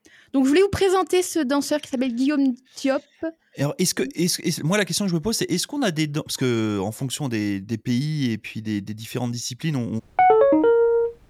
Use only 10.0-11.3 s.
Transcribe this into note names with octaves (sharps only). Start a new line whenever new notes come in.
F#5
A4
C#5
D#4
A#4